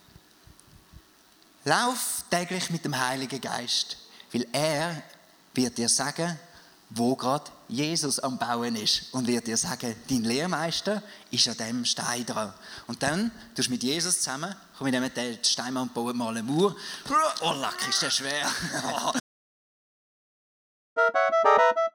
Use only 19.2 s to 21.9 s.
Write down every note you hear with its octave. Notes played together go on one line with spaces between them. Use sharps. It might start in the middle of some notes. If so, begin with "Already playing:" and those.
A#4 E5
C#5 E5 F#5
E5
G#4 A4 D5 D#5 G5 A#5
B4 E5 A#5
E5